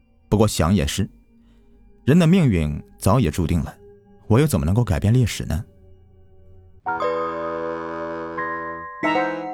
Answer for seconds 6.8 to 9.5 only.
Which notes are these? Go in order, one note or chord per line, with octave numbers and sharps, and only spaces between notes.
E2 F#5 A#5 F6
B4 D5 C6 D#6
C6 G#6 A#6
E3 D#4 E5 A#5 B6 C#7
C5 F#5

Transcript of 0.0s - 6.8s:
不过想也是，人的命运早已注定了，我又怎么能够改变历史呢？